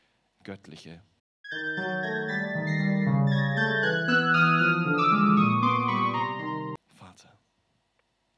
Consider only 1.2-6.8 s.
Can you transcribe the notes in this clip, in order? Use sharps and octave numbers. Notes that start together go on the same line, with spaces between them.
G#6
D#3 G6 A6
F#3 G6 A6
A3 G#6 A#6
G3 A6 B6
D#3
A#6 C7
G3
C#3
A6
C#3 G#6 A#6
A3 G6 A6
E3 F#6 G#6
B3 E6 F#6
E3 D#6 F6
F3 D#6 F6
D3
D6 E6
G#3
A#2 C#6 D#6
B3 C6 D6
G3 B5 C#6
C#6
C3 A#5 C6
D#3 A#5 C6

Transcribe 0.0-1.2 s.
göttliche